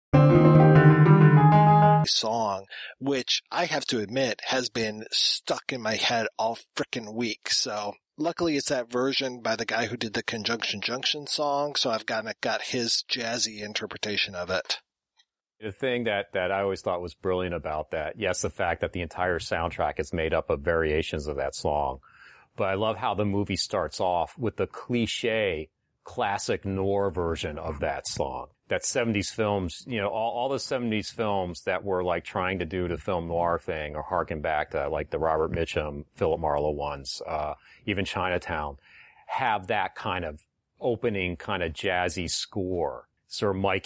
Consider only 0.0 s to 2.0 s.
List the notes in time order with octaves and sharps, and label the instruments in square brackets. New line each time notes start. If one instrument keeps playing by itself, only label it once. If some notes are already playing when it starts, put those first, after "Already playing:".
[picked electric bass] D3 [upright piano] C4
[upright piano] A#2
[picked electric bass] D#3
[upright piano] C4
[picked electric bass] D#3 [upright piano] G4
[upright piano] D3 [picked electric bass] D#3
[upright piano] D3
G3
D3
G#4
G#3
G#4
G#3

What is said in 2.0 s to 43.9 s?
song, which I have to admit has been stuck in my head all frickin' week. So luckily it's that version by the guy who did the conjunction junction song. So I've got, got his jazzy interpretation of it. The thing that, that I always thought was brilliant about that, yes, the fact that the entire soundtrack is made up of variations of that song, but I love how the movie starts off with the cliche classic noir version of that song. That 70s films, you know, all, all the 70s films that were like trying to do the film noir thing or harken back to like the Robert Mitchum, Philip Marlowe ones, uh, even Chinatown have that kind of opening kind of jazzy score, sort of Mike